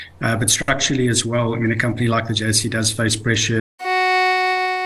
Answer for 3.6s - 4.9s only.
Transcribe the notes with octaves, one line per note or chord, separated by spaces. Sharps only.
F#4